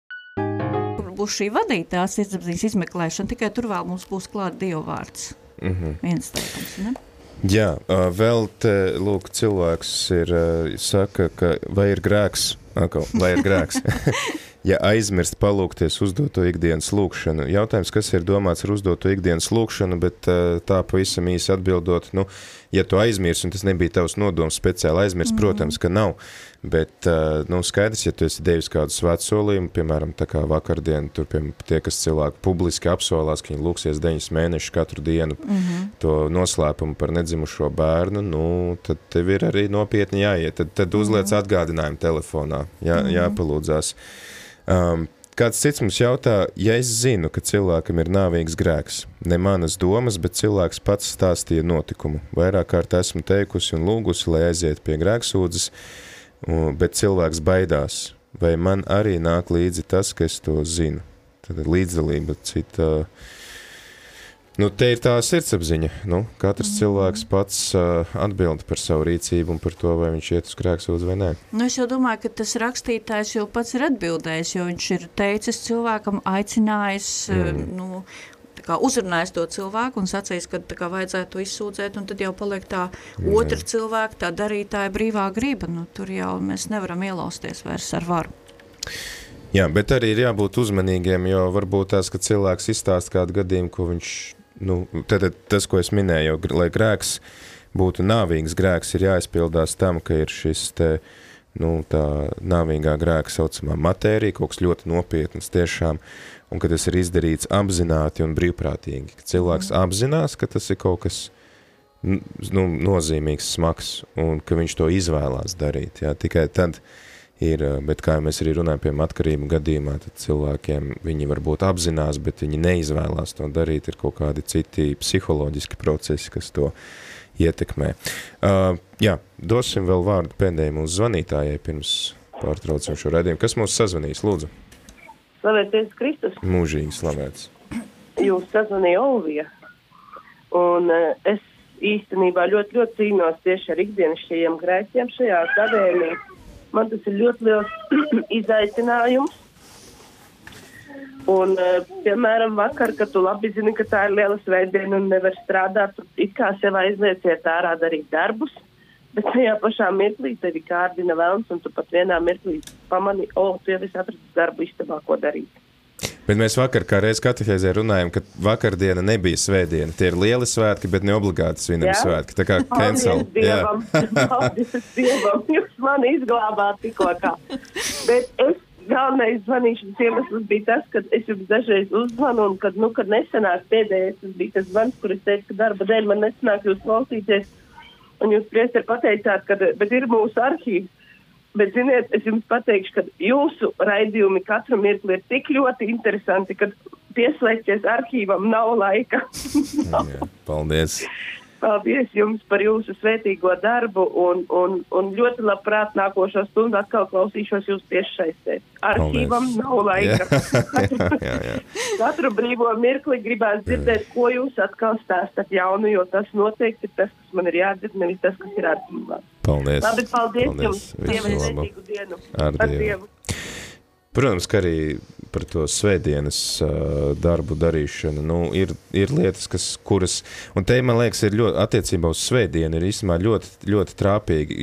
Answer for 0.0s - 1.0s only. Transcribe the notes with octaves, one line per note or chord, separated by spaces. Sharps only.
F#6
G#2 D#4 G4 G#5
C2
F#4 G#4